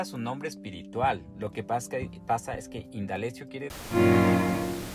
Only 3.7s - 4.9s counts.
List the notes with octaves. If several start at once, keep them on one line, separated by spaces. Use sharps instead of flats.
G2 A#2 D#3 F#3 C#4 F4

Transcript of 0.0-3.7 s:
su nombre espiritual. Lo que pasa, pasa es que Indalecio quiere